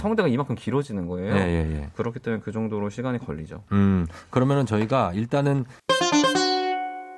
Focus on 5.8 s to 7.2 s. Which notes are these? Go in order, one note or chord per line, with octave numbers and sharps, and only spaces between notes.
C5
F4
D4
C5
F#4